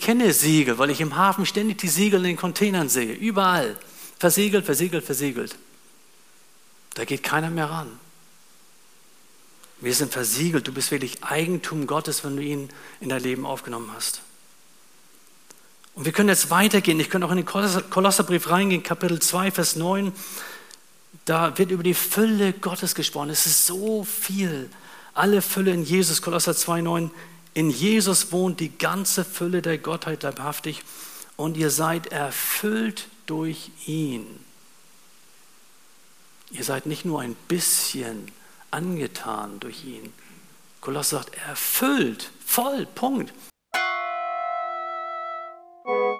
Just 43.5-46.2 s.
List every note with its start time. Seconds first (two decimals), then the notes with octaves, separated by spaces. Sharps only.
43.74 F4 E5 F#5 C#6
45.86 G#3 B3 C#6